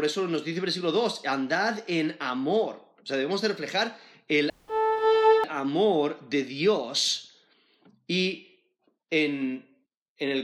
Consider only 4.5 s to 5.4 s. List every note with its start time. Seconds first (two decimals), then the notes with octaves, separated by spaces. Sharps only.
4.70 A4
5.00 A4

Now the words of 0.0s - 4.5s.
eso nos dice el versículo 2, andad en amor. O sea, debemos de reflejar el